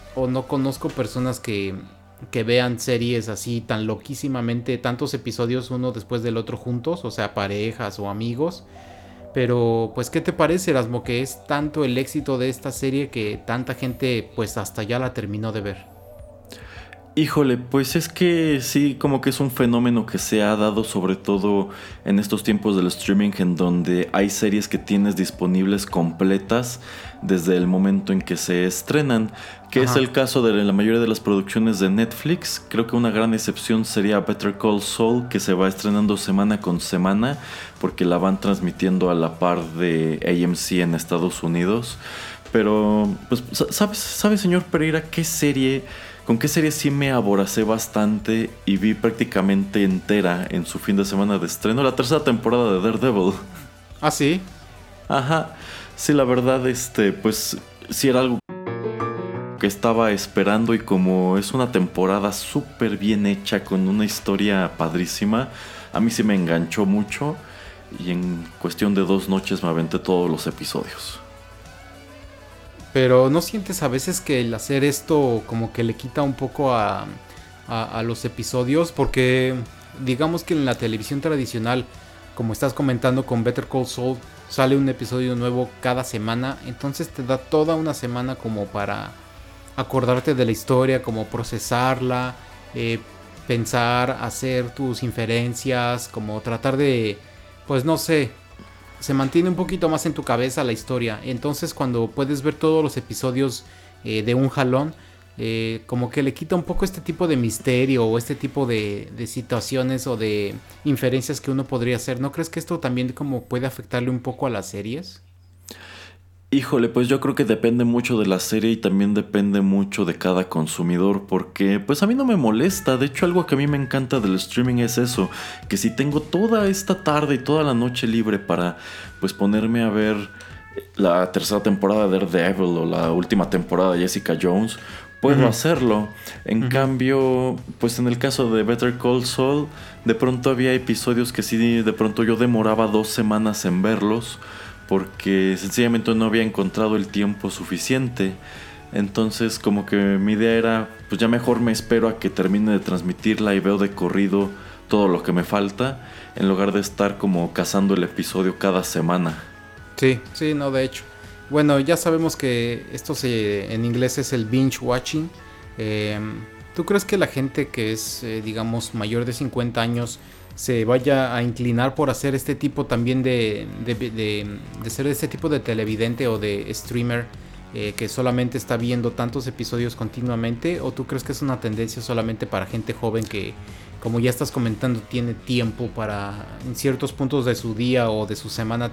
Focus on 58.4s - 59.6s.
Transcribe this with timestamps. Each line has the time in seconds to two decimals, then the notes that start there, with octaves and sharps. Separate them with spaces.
58.49 F#3
58.66 A#2
58.84 A3
59.00 A#2 D6
59.17 F#3
59.34 B2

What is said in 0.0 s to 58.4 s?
o no conozco personas que, que vean series así tan loquísimamente, tantos episodios uno después del otro juntos, o sea, parejas o amigos. Pero pues ¿qué te parece Erasmo que es tanto el éxito de esta serie que tanta gente pues hasta ya la terminó de ver? Híjole, pues es que sí, como que es un fenómeno que se ha dado sobre todo en estos tiempos del streaming en donde hay series que tienes disponibles completas desde el momento en que se estrenan, que es el caso de la mayoría de las producciones de Netflix. Creo que una gran excepción sería Better Call Saul, que se va estrenando semana con semana porque la van transmitiendo a la par de AMC en Estados Unidos. Pero, pues, ¿sabes, ¿sabe, señor Pereira, qué serie ¿Con qué serie sí me aboracé bastante y vi prácticamente entera en su fin de semana de estreno? La tercera temporada de Daredevil. ¿Ah, sí? Ajá. Sí, la verdad, este, pues sí era algo